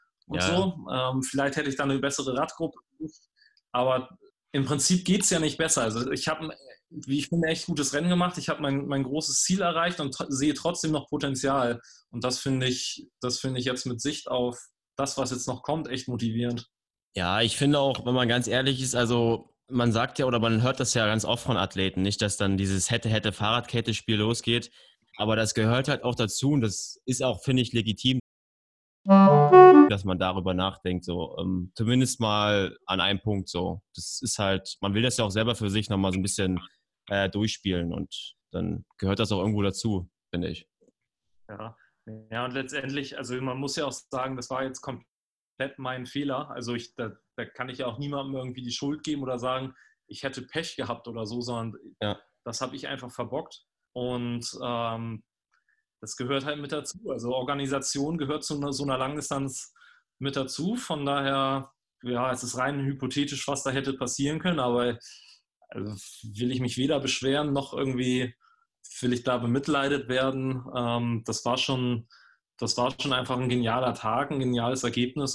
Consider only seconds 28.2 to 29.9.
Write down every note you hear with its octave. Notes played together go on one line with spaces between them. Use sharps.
G3
D3
F#4
D4